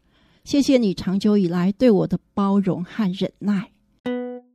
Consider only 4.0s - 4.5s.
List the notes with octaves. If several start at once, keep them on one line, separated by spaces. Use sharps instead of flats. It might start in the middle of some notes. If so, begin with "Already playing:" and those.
B3